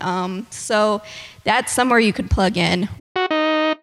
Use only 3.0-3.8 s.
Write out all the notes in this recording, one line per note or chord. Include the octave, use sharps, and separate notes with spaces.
F#4
D#4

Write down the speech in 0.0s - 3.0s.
Um, so that's somewhere you could plug in.